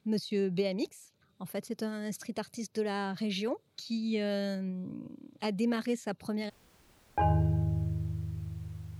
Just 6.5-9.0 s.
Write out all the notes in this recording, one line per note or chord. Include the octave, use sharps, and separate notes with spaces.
E2 G#2 D#3